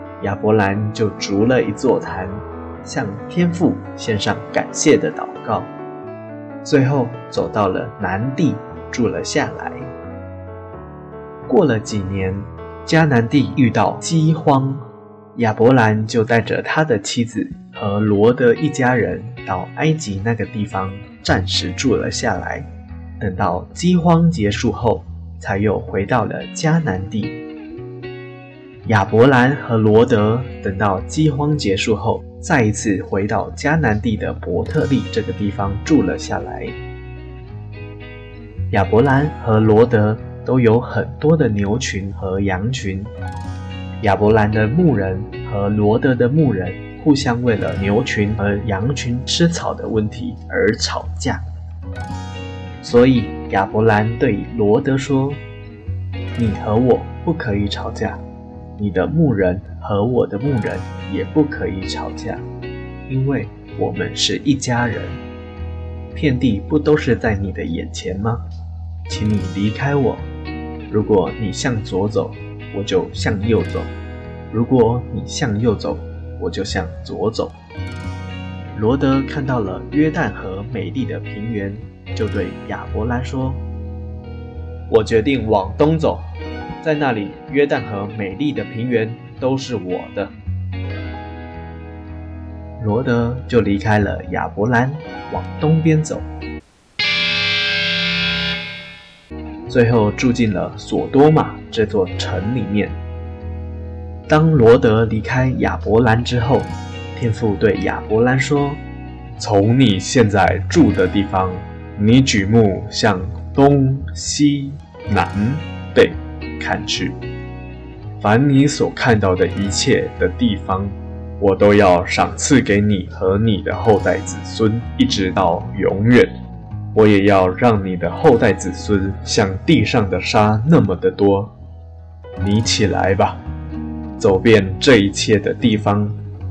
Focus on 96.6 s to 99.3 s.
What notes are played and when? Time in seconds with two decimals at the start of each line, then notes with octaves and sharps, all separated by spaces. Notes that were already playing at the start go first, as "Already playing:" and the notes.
97.00 G#4 D5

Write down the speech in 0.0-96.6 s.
亚伯兰就筑了一座坛，向天父献上感谢的祷告。最后走到了南地，住了下来。过了几年，迦南地遇到饥荒，亚伯兰就带着他的妻子和罗德一家人到埃及那个地方暂时住了下来。等到饥荒结束后，才又回到了迦南地。亚伯兰和罗德等到饥荒结束后。再一次回到迦南地的伯特利这个地方住了下来。亚伯兰和罗德都有很多的牛群和羊群。亚伯兰的牧人和罗德的牧人互相为了牛群和羊群吃草的问题而吵架。所以亚伯兰对罗德说：“你和我不可以吵架。”你的牧人和我的牧人也不可以吵架，因为我们是一家人。遍地不都是在你的眼前吗？请你离开我。如果你向左走，我就向右走；如果你向右走，我就向左走。罗德看到了约旦河美丽的平原，就对亚伯拉说：“我决定往东走。”在那里，约旦河美丽的平原都是我的。罗德就离开了亚伯兰，往东边走，